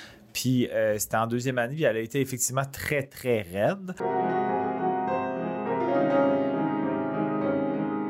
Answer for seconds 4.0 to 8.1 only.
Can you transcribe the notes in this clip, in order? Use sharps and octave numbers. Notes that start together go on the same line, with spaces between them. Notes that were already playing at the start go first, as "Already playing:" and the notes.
Already playing: C3 F3 G#3 F#4 A#4
F#4
F3 G#3
F#4
C3 G#4
G#4
F3 G#3 F#4
C3 C5
F3 G#3
C3 A#4
F4
C#4
D#3 G#3 D#4
C#4
C3
D#3 G#3
C3
D#3 G#3
C3 C#4
D#3 G#3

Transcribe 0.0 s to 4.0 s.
Puis euh, c'était en deuxième année, puis elle a été effectivement très, très raide.